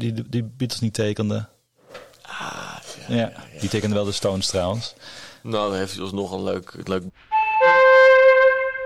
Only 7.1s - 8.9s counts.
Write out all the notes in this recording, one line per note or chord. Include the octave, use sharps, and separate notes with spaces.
A5
C5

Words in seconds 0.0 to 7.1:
die die Beatles niet tekende. Ja, die tekende wel de Stones trouwens. Nou, dan heeft hij alsnog een leuk, leuk